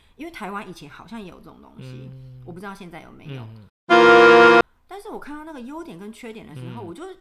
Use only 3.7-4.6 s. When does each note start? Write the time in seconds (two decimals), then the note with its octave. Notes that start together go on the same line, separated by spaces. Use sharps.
3.90 E3 A#3 F4 A#4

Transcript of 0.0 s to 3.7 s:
因为台湾以前好像也有这种东西，我不知道现在有没有。